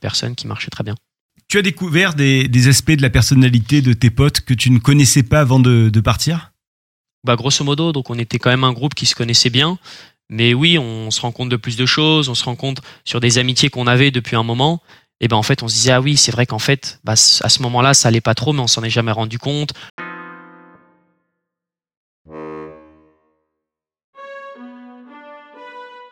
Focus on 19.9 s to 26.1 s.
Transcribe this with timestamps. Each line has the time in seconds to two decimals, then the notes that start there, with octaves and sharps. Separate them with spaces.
19.98 F3 B3 C4 D#4
22.28 D#2
24.17 C#5
24.59 B3
25.09 D4
25.56 B4